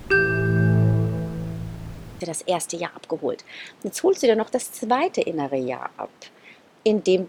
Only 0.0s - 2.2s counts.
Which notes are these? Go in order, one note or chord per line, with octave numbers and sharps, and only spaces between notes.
A2 E3 G4 G6